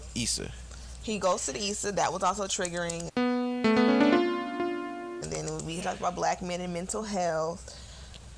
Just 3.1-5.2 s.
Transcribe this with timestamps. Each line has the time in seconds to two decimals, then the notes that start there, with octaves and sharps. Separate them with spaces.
3.17 B3
3.64 A3
3.77 B3
3.88 C#4
4.00 D4
4.12 F4
4.60 F4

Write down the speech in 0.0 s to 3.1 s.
Issa. He goes to the Issa. That was also triggering.